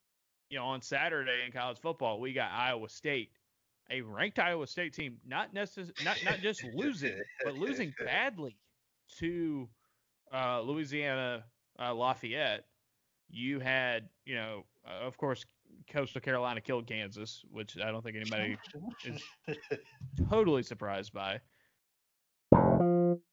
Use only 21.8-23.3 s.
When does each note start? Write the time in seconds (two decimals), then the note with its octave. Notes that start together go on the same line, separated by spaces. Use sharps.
22.52 F1 D#2 A2
22.80 F3